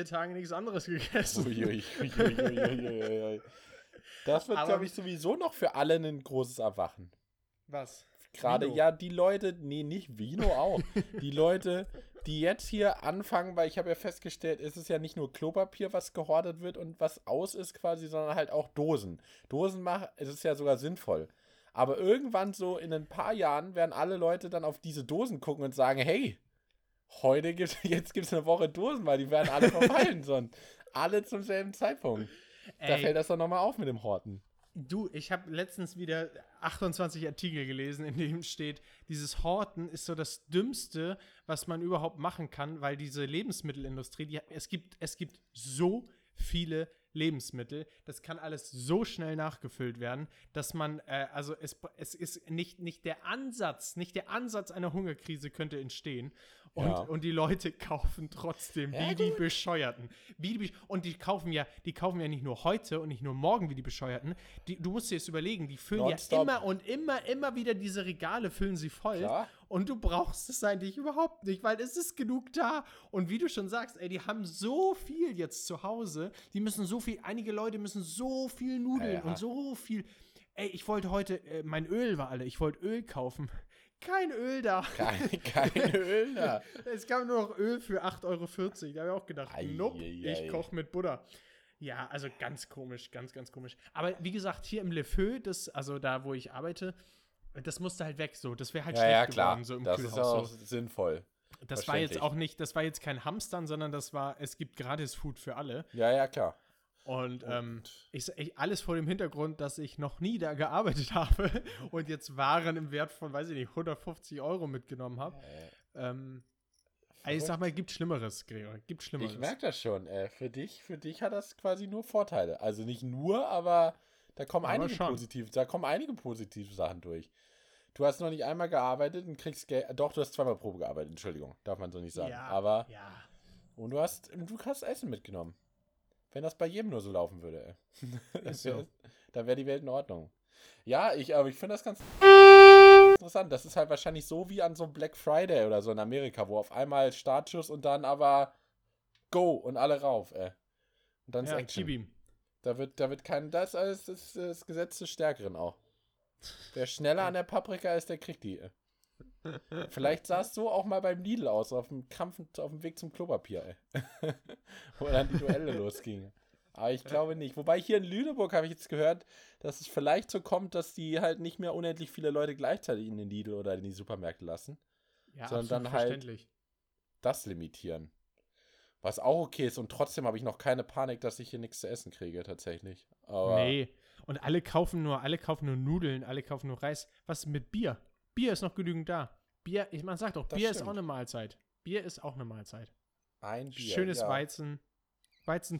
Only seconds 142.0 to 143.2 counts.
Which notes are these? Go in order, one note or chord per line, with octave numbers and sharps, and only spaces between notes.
G4